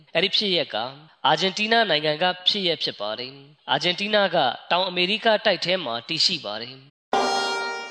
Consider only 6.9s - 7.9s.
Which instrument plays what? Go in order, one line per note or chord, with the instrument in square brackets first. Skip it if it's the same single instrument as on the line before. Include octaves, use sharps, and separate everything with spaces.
[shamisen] G4 [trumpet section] A#4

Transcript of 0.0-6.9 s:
အဲဒီဖြစ်ရကအာဂျင်တီးနားနိုင်ငံကဖြစ်ရဖြစ်ပါတယ်။အာဂျင်တီးနားကတောင်အမေရိကတိုက်ထဲမှာတည်ရှိပါတယ်။